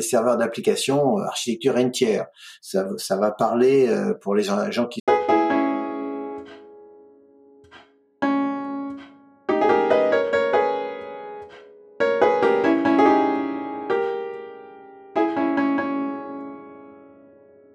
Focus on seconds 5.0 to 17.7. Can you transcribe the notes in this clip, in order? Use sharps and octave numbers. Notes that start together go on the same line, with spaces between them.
G#4 B4
E4 G#4
C#4 E4
C#4
D#4 G4
G#4
G4 A#4
B4 D#5
A#4 C#5
A#4 C#5
G#4 B4
A#4 C#5
G#4 B4
G4 A#4
C#4 E4
C#4 E4
G#4
D#4 G4
G4 A#4
E4 G#4
C#4 E4
C#4
C#4